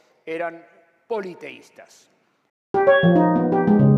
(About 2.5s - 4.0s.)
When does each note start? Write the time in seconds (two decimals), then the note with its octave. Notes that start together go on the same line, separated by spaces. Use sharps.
2.74 G4
2.87 C#5
3.03 F3
3.16 D#4
3.36 B3
3.52 G4
3.67 G#3
3.79 C#3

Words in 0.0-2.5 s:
eran politeístas,